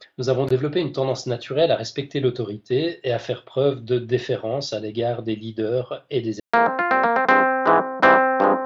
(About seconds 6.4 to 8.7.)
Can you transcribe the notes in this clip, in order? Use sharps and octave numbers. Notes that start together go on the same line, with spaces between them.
F2 E3 G#3 A#3
C4
F4
A#2 G3 C4
A#3
C4
G2 F3 G#3 C4
G#2 E3 G#3
G#2 E3 G3 C4
G2 F3 G#3